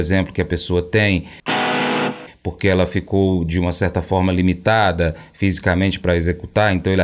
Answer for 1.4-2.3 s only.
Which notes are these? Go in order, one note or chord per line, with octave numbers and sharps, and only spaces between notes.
B2 D#3 G#3 B3 C4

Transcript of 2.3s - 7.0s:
porque ela ficou de uma certa forma limitada fisicamente para executar, então ela